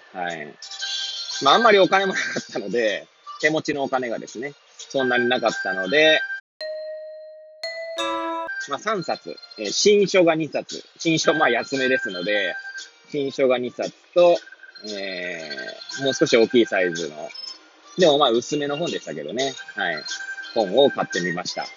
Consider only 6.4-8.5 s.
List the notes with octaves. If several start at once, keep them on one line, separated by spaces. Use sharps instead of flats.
D#5
E5
E4 C#5 D6 E7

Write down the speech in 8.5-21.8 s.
まあ3冊、えー、新書が2冊、新書まあ安めですので、新書が2冊と、えー、もう少し大きいサイズの、でもまあ薄めの本でしたけどね、はい、本を買ってみました。